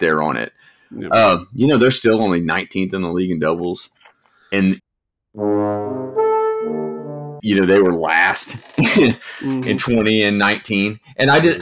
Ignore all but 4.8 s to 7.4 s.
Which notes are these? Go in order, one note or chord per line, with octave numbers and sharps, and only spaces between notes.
G#2
C3
A4
D#2
D3